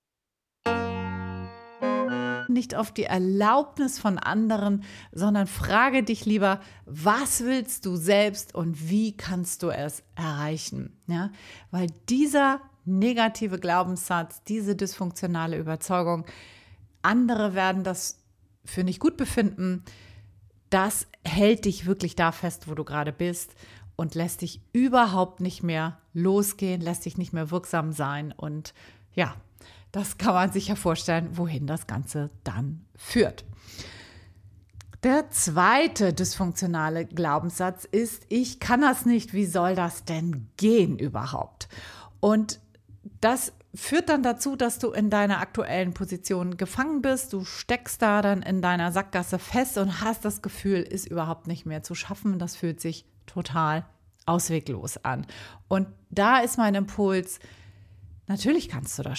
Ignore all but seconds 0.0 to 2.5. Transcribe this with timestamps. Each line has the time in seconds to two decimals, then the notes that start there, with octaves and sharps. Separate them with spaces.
0.66 F#2 A#3 A5
1.82 G#3 B3 C5
2.08 B2 F#6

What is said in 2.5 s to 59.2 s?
nicht auf die Erlaubnis von anderen, sondern frage dich lieber, was willst du selbst und wie kannst du es erreichen? Ja, weil dieser negative Glaubenssatz, diese dysfunktionale Überzeugung, andere werden das für nicht gut befinden, das hält dich wirklich da fest, wo du gerade bist und lässt dich überhaupt nicht mehr losgehen, lässt dich nicht mehr wirksam sein. Und ja, das kann man sich ja vorstellen, wohin das Ganze dann führt. Der zweite dysfunktionale Glaubenssatz ist, ich kann das nicht, wie soll das denn gehen überhaupt? Und das führt dann dazu, dass du in deiner aktuellen Position gefangen bist. Du steckst da dann in deiner Sackgasse fest und hast das Gefühl, ist überhaupt nicht mehr zu schaffen. Das fühlt sich total ausweglos an. Und da ist mein Impuls, Natürlich kannst du das